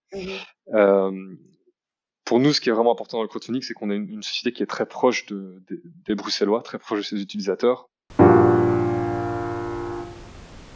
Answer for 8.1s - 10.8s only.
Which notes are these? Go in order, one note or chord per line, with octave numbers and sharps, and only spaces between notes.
G2 A#2 F3 F#4 G4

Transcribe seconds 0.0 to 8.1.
Mhm. Euh, pour nous, ce qui est vraiment important dans le crowdfunding, c'est qu'on est une, société qui est très proche de, des Bruxellois, très proche de ses utilisateurs.